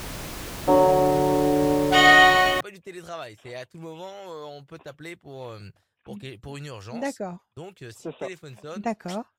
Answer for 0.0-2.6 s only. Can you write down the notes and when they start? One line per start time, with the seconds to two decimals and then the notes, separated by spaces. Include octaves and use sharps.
0.68 D3 F#3
1.92 F#4 D#5 F#5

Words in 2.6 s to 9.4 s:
pas du télétravail. C'est à tout moment, euh, on peut t'appeler pour euh, pour pour une urgence. D'accord. Donc, euh, si le téléphone sonne, D'accord.